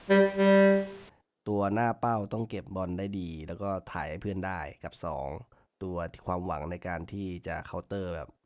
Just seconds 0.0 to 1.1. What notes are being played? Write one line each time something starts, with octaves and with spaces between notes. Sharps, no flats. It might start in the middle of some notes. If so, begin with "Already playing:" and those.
G3
G3